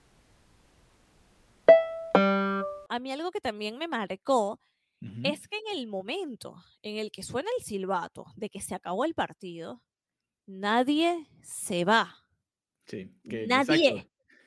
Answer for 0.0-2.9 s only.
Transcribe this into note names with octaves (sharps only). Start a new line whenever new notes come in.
E5
G3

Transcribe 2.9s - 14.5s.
a mí algo que también me marcó es que en el momento en el que suena el silbato de que se acabó el partido, nadie se va. Sí, que, Nadie.